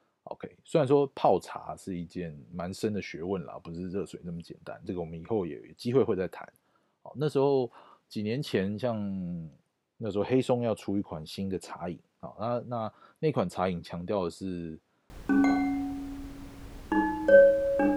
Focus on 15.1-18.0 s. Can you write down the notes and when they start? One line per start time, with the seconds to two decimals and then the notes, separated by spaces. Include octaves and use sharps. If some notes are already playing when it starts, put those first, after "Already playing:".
15.29 C#4
15.44 F#5
16.92 D#4
17.28 C#5
17.79 D4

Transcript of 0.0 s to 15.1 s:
OK，虽然说泡茶是一件蛮深的学问啦，不是热水那么简单。这个我们以后也有机会会再谈。好，那时候几年前，像那时候黑松要出一款新的茶饮好，那那那款茶饮强调的是。